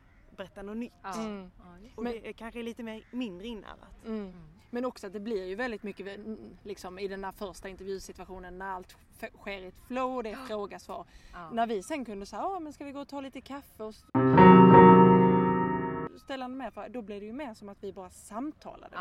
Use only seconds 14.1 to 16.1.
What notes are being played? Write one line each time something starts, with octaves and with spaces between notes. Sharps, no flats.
C3
D#3 F#3
C3
D#3 F#3
C3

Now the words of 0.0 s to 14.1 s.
berätta något nytt. Mm. Och det är kanske lite mer, mindre inövat. Mm. mm. Men också att det blir ju väldigt mycket liksom, i den här första intervjusituationen när allt sker i ett flow, det är fråga svar. Ja. När vi sen kunde säga, ja men ska vi gå och ta lite kaffe och